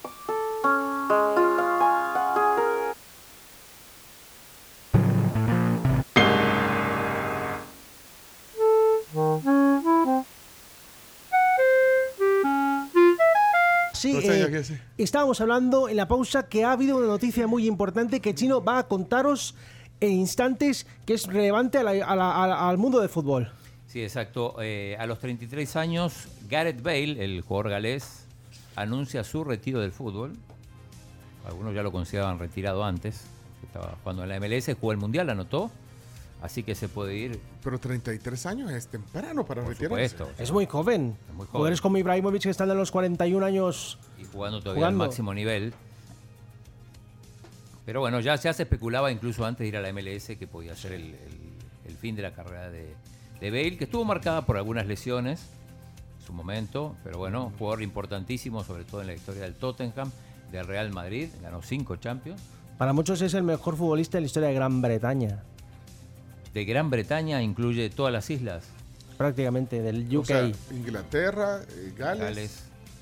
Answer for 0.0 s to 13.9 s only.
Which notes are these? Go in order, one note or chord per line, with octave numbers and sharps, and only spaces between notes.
D6
A4
C#4
G#3
F4
F5
G#5
F#5
G#4
A#4
A2 C#3 F3 F#3
A2
A#2 F3
A1 C3
F#1 C2 G#2 C7 G7
A4
D#3
C#4
E4
C4
F#5
C5
G4
C#4
F4
E5
G#5
F5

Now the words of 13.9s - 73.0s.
Sí, ¿Cómo está, eh, Iñaki? Sí. estábamos hablando en la pausa que ha habido una noticia muy importante que Chino va a contaros en instantes que es relevante a la- a la- a la- al mundo del fútbol. Sí, exacto. Eh, a los 33 años, Gareth Bale, el jugador galés, anuncia su retiro del fútbol. Algunos ya lo consideraban retirado antes. Estaba jugando en la MLS, jugó el Mundial, anotó. Así que se puede ir. Pero 33 años es temprano para retirarse. supuesto. Es muy joven. muy joven. Jugadores como Ibrahimovic que están a los 41 años. y jugando todavía Jugando. al máximo nivel. Pero bueno, ya, ya se especulaba incluso antes de ir a la MLS que podía ser el, el- el fin de la carrera de, de Bale, que estuvo marcada por algunas lesiones en su momento, pero bueno, jugador importantísimo, sobre todo en la historia del Tottenham, del Real Madrid, ganó cinco Champions. Para muchos es el mejor futbolista de la historia de Gran Bretaña. De Gran Bretaña incluye todas las islas. Prácticamente, del UK. O sea, Inglaterra, eh, Gales, Gales.